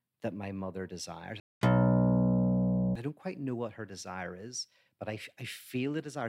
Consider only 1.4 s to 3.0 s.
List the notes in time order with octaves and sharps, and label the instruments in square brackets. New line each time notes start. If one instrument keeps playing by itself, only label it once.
[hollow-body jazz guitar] B1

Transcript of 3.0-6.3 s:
I don't quite know what her desire is, but I, I feel the desire.